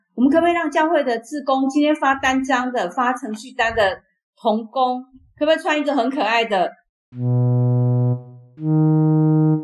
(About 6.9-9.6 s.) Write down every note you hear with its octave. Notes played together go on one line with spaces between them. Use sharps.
B2
D#3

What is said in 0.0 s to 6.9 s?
我们可不可以让教会的志工今天发单张的、发程序单的童工，可不可以穿一个很可爱的